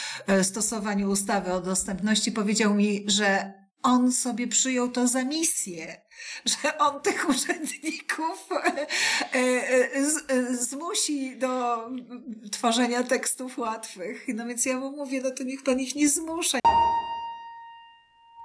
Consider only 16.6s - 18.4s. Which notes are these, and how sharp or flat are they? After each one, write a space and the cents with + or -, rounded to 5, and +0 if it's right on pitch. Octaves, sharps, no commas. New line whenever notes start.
A#5 -15